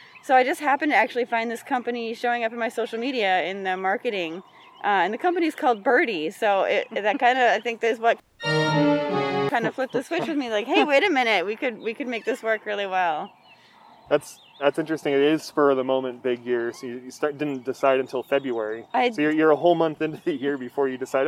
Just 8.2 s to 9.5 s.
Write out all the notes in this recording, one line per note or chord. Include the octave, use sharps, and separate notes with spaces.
D#3 A#4 D5 F6 A#6
D4 A4
C#3 F#3 F#4 G#4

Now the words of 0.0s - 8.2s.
So I just happened to actually find this company showing up in my social media in the marketing. Uh, and the company's called Birdie, so it, that kind of I think is what